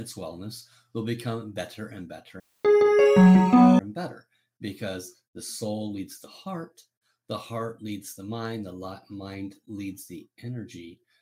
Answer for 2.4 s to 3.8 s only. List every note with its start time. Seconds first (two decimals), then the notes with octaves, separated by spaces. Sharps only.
2.65 G#4
2.81 G#4
2.99 C#5
3.16 F#3
3.35 F#3
3.53 B3